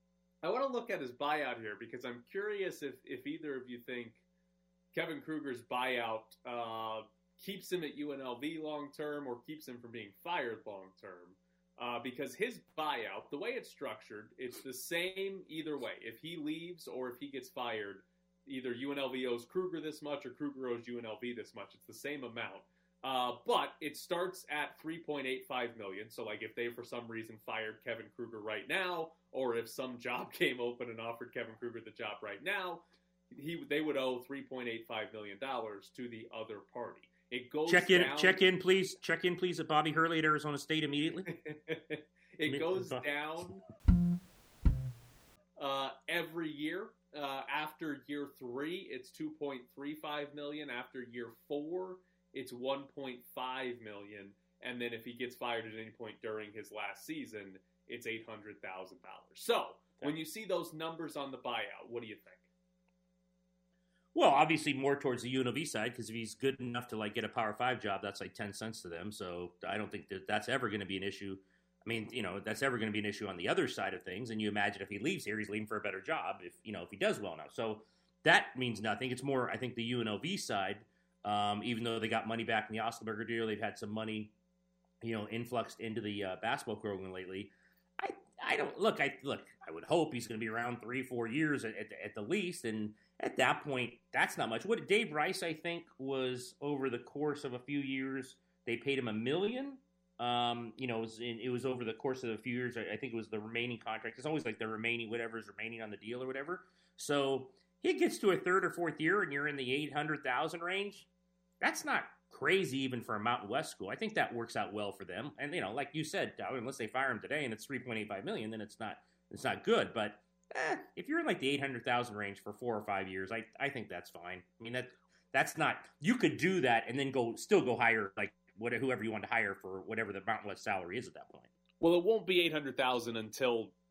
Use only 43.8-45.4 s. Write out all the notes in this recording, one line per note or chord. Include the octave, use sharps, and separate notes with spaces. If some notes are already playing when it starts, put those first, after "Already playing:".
F3
C3